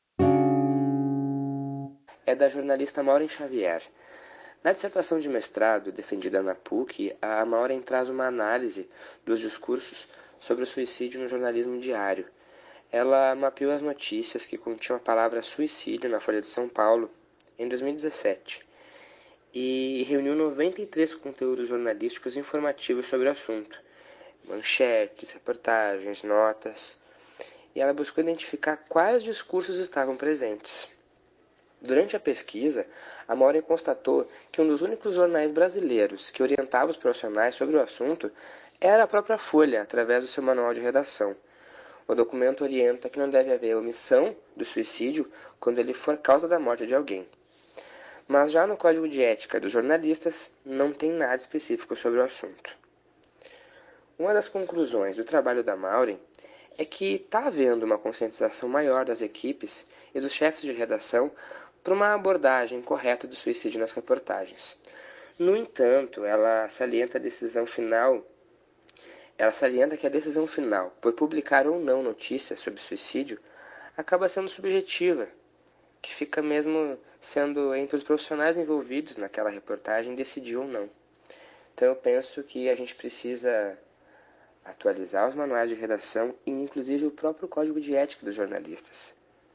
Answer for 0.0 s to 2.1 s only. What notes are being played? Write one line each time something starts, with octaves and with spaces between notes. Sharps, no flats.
C#3 D4 F#4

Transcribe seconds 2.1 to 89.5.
é da jornalista Maureen Xavier. Na dissertação de mestrado defendida na PUC, a Maureen traz uma análise dos discursos sobre o suicídio no jornalismo diário. Ela mapeou as notícias que continham a palavra suicídio na Folha de São Paulo em 2017 e reuniu 93 conteúdos jornalísticos informativos sobre o assunto, manchetes, reportagens, notas, e ela buscou identificar quais discursos estavam presentes. Durante a pesquisa, a Maureen constatou que um dos únicos jornais brasileiros que orientava os profissionais sobre o assunto era a própria Folha, através do seu manual de redação. O documento orienta que não deve haver omissão do suicídio quando ele for causa da morte de alguém. Mas já no Código de Ética dos Jornalistas não tem nada específico sobre o assunto. Uma das conclusões do trabalho da Maureen é que está havendo uma conscientização maior das equipes e dos chefes de redação para uma abordagem correta do suicídio nas reportagens. No entanto, ela salienta a decisão final. Ela salienta que a decisão final, por publicar ou não notícias sobre suicídio, acaba sendo subjetiva, que fica mesmo sendo entre os profissionais envolvidos naquela reportagem decidir ou não. Então eu penso que a gente precisa atualizar os manuais de redação e inclusive o próprio código de ética dos jornalistas.